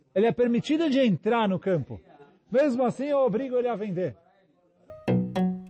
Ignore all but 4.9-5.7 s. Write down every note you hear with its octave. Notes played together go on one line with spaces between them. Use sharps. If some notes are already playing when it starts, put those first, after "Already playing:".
Already playing: D#5
B1
F#3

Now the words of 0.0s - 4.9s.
ele é permitido de entrar no campo. Mesmo assim, eu obrigo ele a vender.